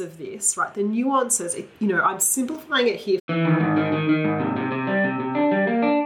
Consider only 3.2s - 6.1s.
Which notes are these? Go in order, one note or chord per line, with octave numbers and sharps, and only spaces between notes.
E3
D#3
G#2
D#3
D#3
D#3
G#2
C3
C3
C3
G3
C3
C3
D4
G3
A#3
D4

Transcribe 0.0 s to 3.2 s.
of this, right, the nuances, you know, I'm simplifying it here